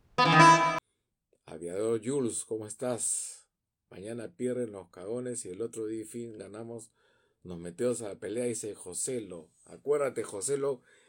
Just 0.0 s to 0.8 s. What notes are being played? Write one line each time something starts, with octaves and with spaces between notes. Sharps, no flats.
B3
E3
D#3
E4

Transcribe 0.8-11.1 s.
Aviador Jules, ¿cómo estás? Mañana pierden los cagones y el otro día fin ganamos. Nos metemos a la pelea, dice Joselo. Acuérdate, Joselo,